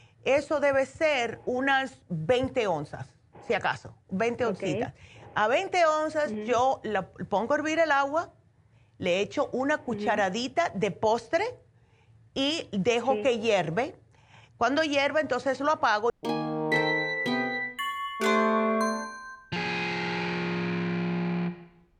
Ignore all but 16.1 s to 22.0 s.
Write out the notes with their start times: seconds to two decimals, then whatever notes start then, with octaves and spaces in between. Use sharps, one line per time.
16.25 D#3 A#3 G#5
16.72 A4 C5 G5 B6
17.26 C3 B3 G5 B6
17.79 C#6 A6 C7 F#7
18.21 A3 B3 D4 G4 C5
18.81 C6 G6
19.53 F3 G#4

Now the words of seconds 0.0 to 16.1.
eso debe ser unas 20 onzas, si acaso, 20 oncitas. A 20 onzas yo la, pongo a hervir el agua, le echo una cucharadita de postre y dejo que hierve. Cuando hierve, entonces lo apago,